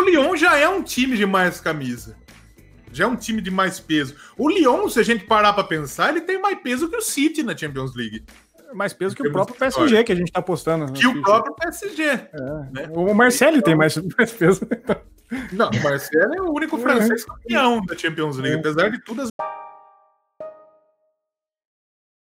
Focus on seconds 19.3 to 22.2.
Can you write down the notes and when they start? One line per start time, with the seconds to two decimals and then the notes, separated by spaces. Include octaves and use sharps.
19.39 D#5 G5 G#5 A#5 D6
20.40 D#5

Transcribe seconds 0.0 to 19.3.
o Lyon já é um time de mais camisa já é um time de mais peso. O Lyon, se a gente parar para pensar, ele tem mais peso que o City na Champions League. Mais peso que o próprio PSG que a gente tá apostando. Que o próprio PSG. É. Né? O Marcelo tem mais, mais peso. Não, o Marcelo é o único francês campeão da Champions League, apesar de todas as